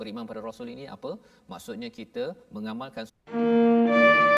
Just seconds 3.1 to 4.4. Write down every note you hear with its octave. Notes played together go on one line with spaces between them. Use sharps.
A#3
D5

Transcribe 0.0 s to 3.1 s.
beriman pada rasul ini apa? Maksudnya kita mengamalkan